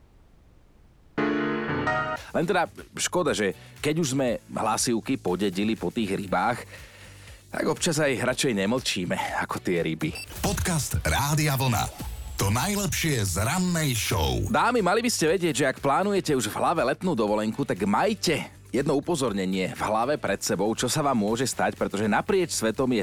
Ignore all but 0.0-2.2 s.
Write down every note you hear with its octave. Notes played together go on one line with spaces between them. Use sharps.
D3 A3 D4 F4 G#4 A#4
F2 B2 D3
D#5 F#5 A#5 D#6 F6 A#6